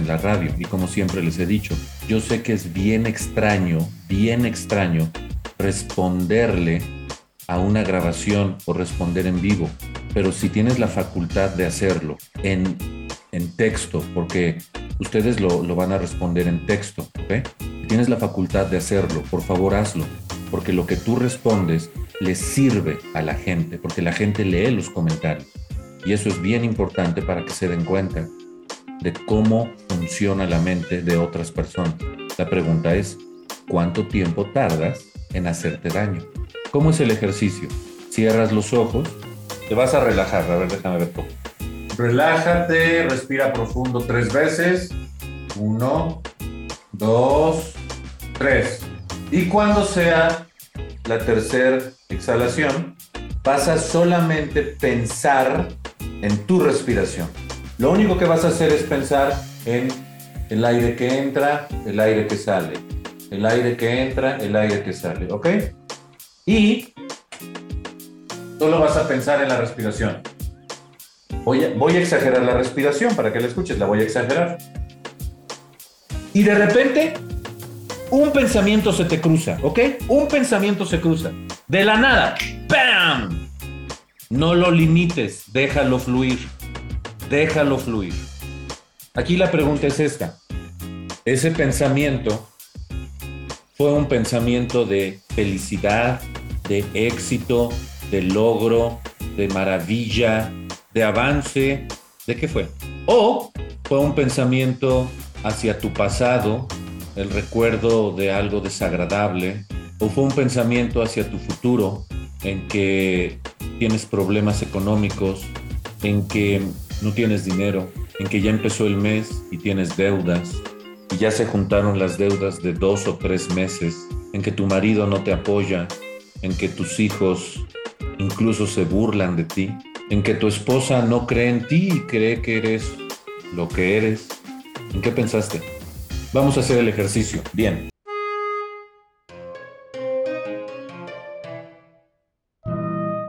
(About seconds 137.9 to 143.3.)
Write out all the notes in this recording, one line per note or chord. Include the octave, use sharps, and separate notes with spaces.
G#4
F2
C#5
C4
D#4
G#3
C#4
F3
D5
E3
A#2 E3 G3 D#5